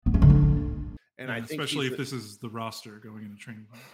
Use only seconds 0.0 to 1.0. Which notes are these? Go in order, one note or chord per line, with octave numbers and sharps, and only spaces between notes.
B3
C#4
D3
D4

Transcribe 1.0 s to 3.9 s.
And I think especially if the- this is the roster going into training camp.